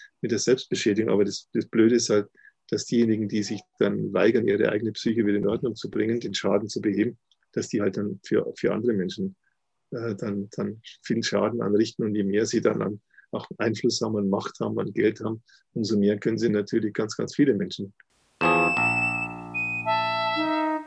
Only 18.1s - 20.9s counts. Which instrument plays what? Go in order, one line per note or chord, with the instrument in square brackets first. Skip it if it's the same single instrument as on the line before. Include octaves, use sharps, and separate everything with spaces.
[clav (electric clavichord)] E2 F3 G#4 [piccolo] E7
[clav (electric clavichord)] A#1
[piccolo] D#7
[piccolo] E5 [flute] A5
[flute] D#4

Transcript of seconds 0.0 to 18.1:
mit der Selbstbeschädigung. Aber das, das Blöde ist halt, dass diejenigen, die sich dann weigern, ihre eigene Psyche wieder in Ordnung zu bringen, den Schaden zu beheben, dass die halt dann für, für andere Menschen äh, dann, dann viel Schaden anrichten. Und je mehr sie dann an, auch Einfluss haben, an Macht haben, an Geld haben, umso mehr können sie natürlich ganz, ganz viele Menschen